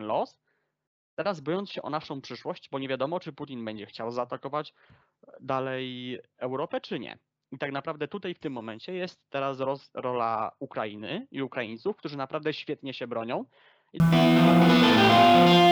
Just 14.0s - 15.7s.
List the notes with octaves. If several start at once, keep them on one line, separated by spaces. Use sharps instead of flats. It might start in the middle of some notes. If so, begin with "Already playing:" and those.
Already playing: E3
B3 E4
F3
B3
B4
A2 A4
G4
B3 F4
F3
F4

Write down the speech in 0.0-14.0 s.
los, teraz bojąc się o naszą przyszłość, bo nie wiadomo, czy Putin będzie chciał zaatakować dalej Europę, czy nie. I tak naprawdę tutaj w tym momencie jest teraz roz, rola Ukrainy i Ukraińców, którzy naprawdę świetnie się bronią i